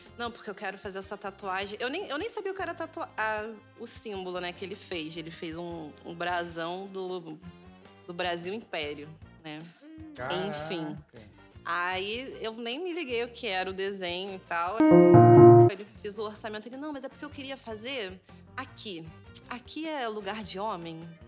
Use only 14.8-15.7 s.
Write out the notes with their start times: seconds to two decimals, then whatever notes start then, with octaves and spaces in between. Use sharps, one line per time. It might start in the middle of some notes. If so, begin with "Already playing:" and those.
Already playing: D#4
14.91 F3
15.14 A#2
15.37 A#2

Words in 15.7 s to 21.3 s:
Ele fez o orçamento. Ele, não, mas é porque eu queria fazer aqui. Aqui é lugar de homem.